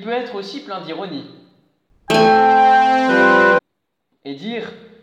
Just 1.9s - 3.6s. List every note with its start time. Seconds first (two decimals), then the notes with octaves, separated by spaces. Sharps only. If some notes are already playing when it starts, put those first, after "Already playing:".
2.10 A3 C4 G5 G#5
3.09 F3 G3 B4 C5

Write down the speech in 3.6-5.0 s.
et dire